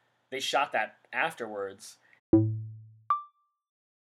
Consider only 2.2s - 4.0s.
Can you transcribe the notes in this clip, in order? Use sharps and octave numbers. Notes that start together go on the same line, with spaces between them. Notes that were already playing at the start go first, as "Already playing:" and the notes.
A2
D6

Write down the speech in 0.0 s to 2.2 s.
they shot that afterwards